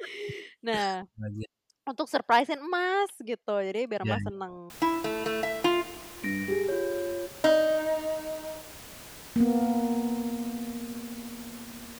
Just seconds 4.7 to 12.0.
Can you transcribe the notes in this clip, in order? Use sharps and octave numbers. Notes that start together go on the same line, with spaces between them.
E4
A3
A3
E5
F4
G2 A#6 D7
G4 G#4
F4 C#5
D#4
A#3 B3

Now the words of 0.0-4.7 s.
Nah, Lagi. Untuk surprisein Emas gitu. Jadi biar ya Emas seneng.